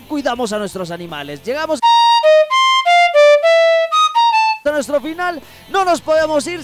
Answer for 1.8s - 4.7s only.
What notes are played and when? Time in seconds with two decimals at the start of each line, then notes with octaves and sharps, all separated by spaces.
1.83 A#5
2.23 D#5
2.50 C6
2.86 F5
3.14 D5
3.43 E5
3.92 D#6
4.15 A#5
4.32 A5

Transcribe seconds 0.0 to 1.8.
cuidamos a nuestros animales. Llegamos